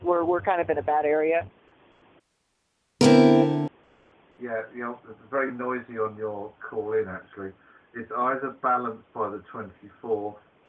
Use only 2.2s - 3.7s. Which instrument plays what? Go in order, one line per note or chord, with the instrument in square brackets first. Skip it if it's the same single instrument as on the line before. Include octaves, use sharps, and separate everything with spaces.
[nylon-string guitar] D3 [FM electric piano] B3 [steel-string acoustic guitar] C4 E4 A#4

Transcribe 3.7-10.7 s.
Yeah, you know, it's very noisy on your call in actually. It's either balanced by the 24th